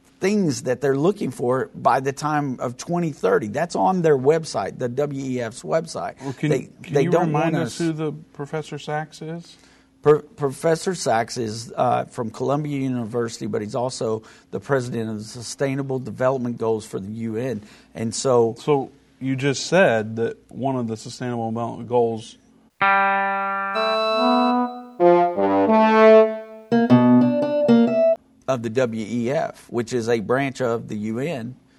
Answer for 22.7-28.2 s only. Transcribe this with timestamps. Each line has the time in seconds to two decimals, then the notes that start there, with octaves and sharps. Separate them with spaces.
22.82 G3
23.75 A3 E6
24.13 B3
24.99 F3
25.36 G2
25.67 A3
26.72 A#3
26.90 B2
27.21 D4
27.42 D4
27.68 A#3
27.87 E5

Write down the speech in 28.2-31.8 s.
of the WEF, which is a branch of the UN,